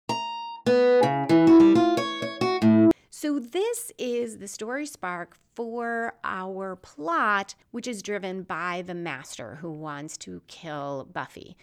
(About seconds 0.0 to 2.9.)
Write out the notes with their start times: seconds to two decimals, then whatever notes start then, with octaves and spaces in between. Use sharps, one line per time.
0.09 A#5
0.66 B3
1.03 C#3
1.29 E3
1.47 F#4
1.60 G3
1.75 F4
1.97 C#5
2.22 C#5
2.41 F#4
2.62 A2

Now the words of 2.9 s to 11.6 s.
So, this is the story spark for our plot, which is driven by the master who wants to kill Buffy.